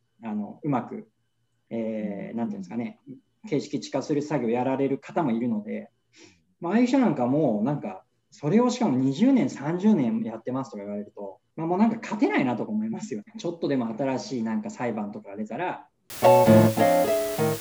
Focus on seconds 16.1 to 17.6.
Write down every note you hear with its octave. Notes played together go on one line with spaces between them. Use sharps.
B2 F#4 C#5 E5 F#5 A5
D#2 A2 D3 D#3 F3
F3 C4 D4 C#5 D#5 F5
G#4 E5
A2 D#3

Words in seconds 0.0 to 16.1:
うあのうまく、えーなんていうんですかね、形式地化する作業をやられる方もいるので、まあ、ああいう人なんかもうなんか、それをしかも20年、30年やってますとか言われると、まあ、もうなんか勝てないなとか思いますよね。ちょっとでも新しいなんか裁判とかが出たら、